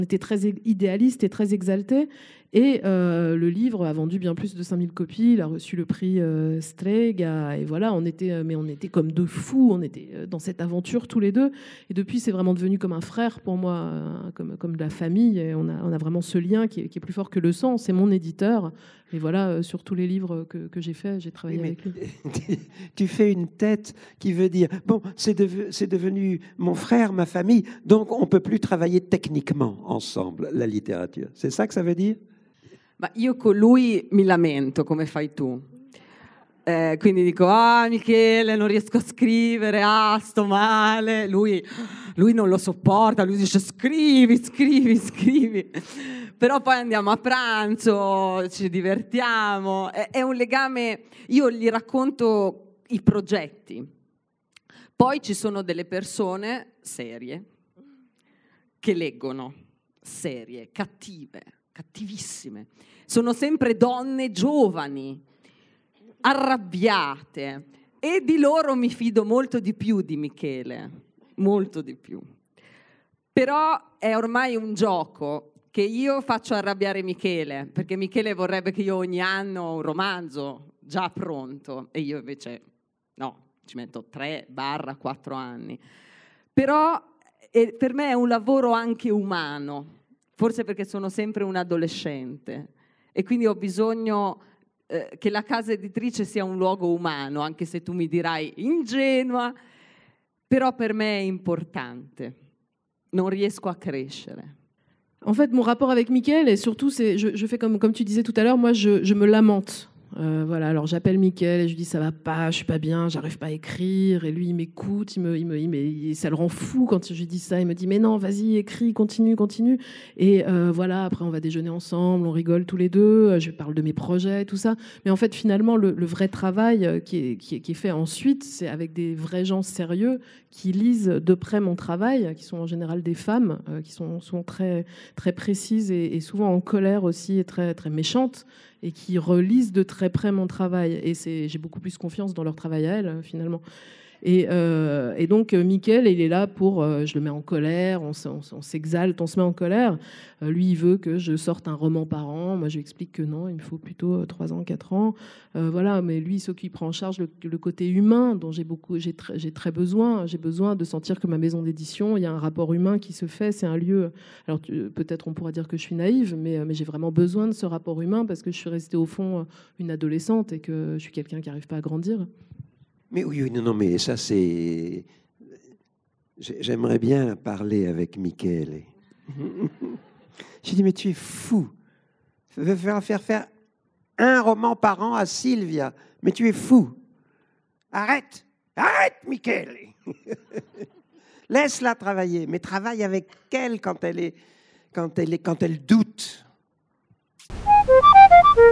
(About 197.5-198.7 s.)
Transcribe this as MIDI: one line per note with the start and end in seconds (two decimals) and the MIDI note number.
197.67 197.81 80
197.88 197.99 72
198.02 198.12 86
198.14 198.25 79
198.31 198.40 77
198.44 198.52 86
198.57 198.68 70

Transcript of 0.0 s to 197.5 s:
était très idéalistes et très exaltés. Et euh, le livre a vendu bien plus de 5000 copies. Il a reçu le prix euh, Strega. Et voilà, on était, mais on était comme deux fous. On était euh, dans cette aventure tous les deux. Et depuis, c'est vraiment devenu comme un frère pour moi, euh, comme, comme de la famille. Et on a, on a vraiment ce lien qui est, qui est plus fort que le sang. C'est mon éditeur. Et voilà, euh, sur tous les livres que, que j'ai faits, j'ai travaillé oui, avec lui. Tu fais une tête qui veut dire bon, c'est de, devenu mon frère, ma famille, donc on peut plus travailler techniquement ensemble la littérature. C'est ça que ça veut dire? Ma io con lui mi lamento come fai tu. Eh, quindi dico, ah Michele, non riesco a scrivere, ah sto male. Lui, lui non lo sopporta, lui dice scrivi, scrivi, scrivi. Però poi andiamo a pranzo, ci divertiamo. È, è un legame, io gli racconto i progetti. Poi ci sono delle persone serie che leggono, serie, cattive, cattivissime. Sono sempre donne giovani, arrabbiate e di loro mi fido molto di più di Michele, molto di più. Però è ormai un gioco che io faccio arrabbiare Michele, perché Michele vorrebbe che io ogni anno ho un romanzo già pronto e io invece no, ci metto 3 barra 4 anni. Però eh, per me è un lavoro anche umano, forse perché sono sempre un adolescente e quindi ho bisogno eh, che la casa editrice sia un luogo umano, anche se tu mi dirai ingenua, però per me è importante, non riesco a crescere. En fait, mon rapport avec Mickaël, et surtout, je, je, fais comme, comme tu disais tout à l'heure, moi, je, je me lamente. Euh, voilà, alors j'appelle Mickaël et je lui dis ça va pas, je suis pas bien, j'arrive pas à écrire. Et lui, il m'écoute, il me, il me, ça le rend fou quand je lui dis ça. Il me dit mais non, vas-y, écris, continue, continue. Et euh, voilà, après on va déjeuner ensemble, on rigole tous les deux. Je parle de mes projets, tout ça. Mais en fait, finalement, le, vrai travail euh, qui est, qui est, qui est fait ensuite, c'est avec des vrais gens sérieux qui lisent de près mon travail, qui sont en général des femmes, euh, qui sont souvent très, très précises et, et souvent en colère aussi et très, très méchantes et qui relisent de très près mon travail. Et j'ai beaucoup plus confiance dans leur travail à elles, finalement. Et, euh, et, donc, euh, Mickaël, il est là pour. Euh, je le mets en colère, on, s'exalte, on se met en colère. Lui, il veut que je sorte un roman par an. Moi, je lui explique que non, il me faut plutôt 3 ans, 4 ans. Voilà, mais lui, il s'occupe, prend en charge le, côté humain dont j'ai beaucoup, j'ai très, très besoin. J'ai besoin de sentir que ma maison d'édition, il y a un rapport humain qui se fait. C'est un lieu. Alors, peut-être on pourra dire que je suis naïve, mais, mais j'ai vraiment besoin de ce rapport humain parce que je suis restée au fond une adolescente et que je suis quelqu'un qui n'arrive pas à grandir. Mais oui, oui, non, non, mais ça c'est. J'aimerais bien parler avec Michele. J'ai dit, mais tu es fou. Tu veux faire, faire faire un roman par an à Sylvia. Mais tu es fou. Arrête, arrête, Michele. Laisse-la travailler, mais travaille avec elle quand elle est, quand elle est, quand elle doute.